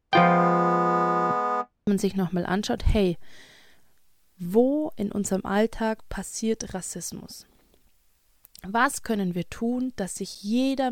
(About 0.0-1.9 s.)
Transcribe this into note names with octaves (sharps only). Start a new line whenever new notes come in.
F3 G#3 B3 F4 G5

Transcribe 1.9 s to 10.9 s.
man sich nochmal anschaut, hey, wo in unserem Alltag passiert Rassismus? Was können wir tun, dass sich jeder